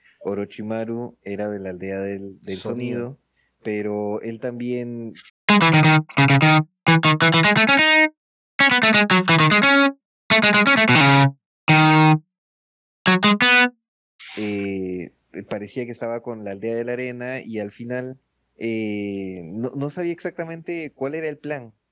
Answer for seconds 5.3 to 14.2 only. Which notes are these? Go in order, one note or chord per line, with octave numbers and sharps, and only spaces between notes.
G#3
E3
D#3
D#3
C#3
C#3
D#3
E3
D#3
E3
E3
G#3
A3
C#4
D#4
C#4
B3
A3
G#3
F#3
E3
D#3
G#3
C#4
A3
G#3
G#3
C#4
A3
B2
D#3
C#3
D#3
F#3
G#3
B3